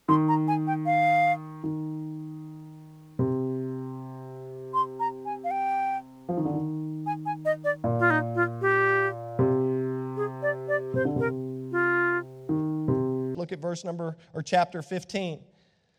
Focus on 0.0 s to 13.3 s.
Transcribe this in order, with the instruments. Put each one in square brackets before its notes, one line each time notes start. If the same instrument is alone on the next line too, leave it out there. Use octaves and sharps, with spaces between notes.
[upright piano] D#3 [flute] C6
[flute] A#5
G#5
G5
F5
[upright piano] D#3
C3
[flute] C6
A#5
G#5
F5
G5
[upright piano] F3
D#3
D3
D#3
[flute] G#5
G#5
D#5
D5
[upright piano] A#2
[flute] F4
D#4
F4
G4
[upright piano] C3
[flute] G#4
D5
D5
[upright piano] C3 [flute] C5
[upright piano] D3
[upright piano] C3 [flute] A#4
[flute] F4
[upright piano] D#3
C3